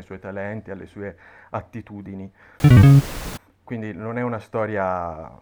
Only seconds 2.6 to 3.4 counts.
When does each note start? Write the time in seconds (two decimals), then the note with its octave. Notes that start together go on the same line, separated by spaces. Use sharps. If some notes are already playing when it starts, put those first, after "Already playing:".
2.64 D3
2.70 B2
2.77 G2
2.83 C#3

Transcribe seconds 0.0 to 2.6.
ai suoi talenti, alle sue attitudini.